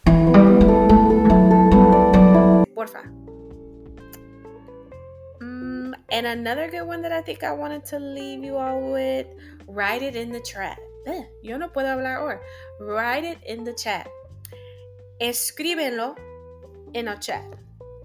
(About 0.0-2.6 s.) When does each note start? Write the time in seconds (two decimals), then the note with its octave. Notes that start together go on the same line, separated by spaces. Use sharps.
0.06 E3 E4
0.27 B3
0.34 G3
0.47 B3
0.61 A3
0.68 A4
0.89 A3 A4
1.10 A4
1.25 E3
1.30 F#3 E4
1.51 A4
1.71 G3 B3
1.92 D5
2.13 F#3 D5
2.34 E4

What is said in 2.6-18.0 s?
porfa. And another good one that I think I wanted to leave you all with write it in the chat. Eh, yo no puedo hablar ahora. Write it in the chat. Escríbenlo en el chat.